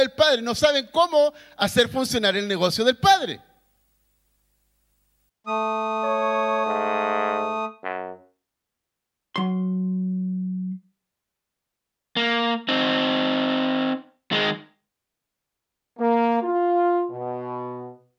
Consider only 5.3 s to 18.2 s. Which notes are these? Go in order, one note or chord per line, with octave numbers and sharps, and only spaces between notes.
A3 D#6
C#5
G#2
F#2
F#3 C6
A#3
C4 D#4
D#3 G#3
A#3
F4
B2